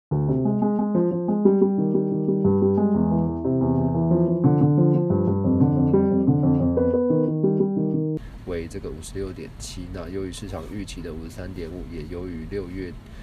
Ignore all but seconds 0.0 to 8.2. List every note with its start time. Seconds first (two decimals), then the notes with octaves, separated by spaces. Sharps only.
0.11 D2
0.28 C3
0.45 G#3
0.62 G#3
0.79 G#3
0.95 F3
1.11 F3
1.28 G#3
1.45 G3
1.61 G3
1.78 D#3
1.94 G3
2.11 D#3
2.28 G3
2.44 G2
2.62 G3
2.77 G#3
2.94 E2
3.11 E3
3.27 E3
3.44 C3
3.61 E2
3.77 E2
3.95 E3
4.11 F3
4.28 F3
4.44 D3
4.61 D3
4.78 F3
4.94 F3
5.10 G2
5.27 G2
5.44 F2
5.60 D3
5.76 F2
5.93 G3
6.10 F2
6.27 D3
6.43 F2
6.60 F2
6.77 B3
6.93 B3
7.10 D#3
7.27 D#3
7.43 G3
7.60 G3
7.76 D#3
7.93 D#3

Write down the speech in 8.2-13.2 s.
为这个五十六点七，那优于市场预期的五十三点五，也优于六月